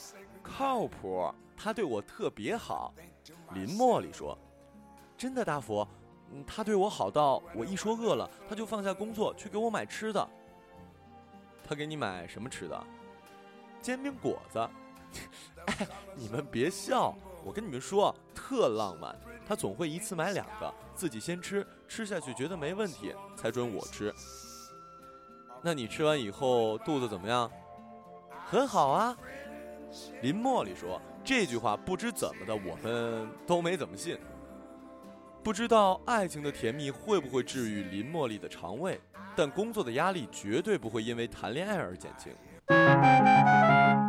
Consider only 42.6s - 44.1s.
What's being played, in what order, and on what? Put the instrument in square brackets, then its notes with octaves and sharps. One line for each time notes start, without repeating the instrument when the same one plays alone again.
[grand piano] E3 [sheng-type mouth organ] C#5
[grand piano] C#3
[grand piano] C4 [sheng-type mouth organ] G5
[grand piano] G#3
[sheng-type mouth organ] G5
[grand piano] C#3
[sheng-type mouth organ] F#5
[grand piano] G#3
[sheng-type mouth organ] E5
[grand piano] C#3 [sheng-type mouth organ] F5
[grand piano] G#3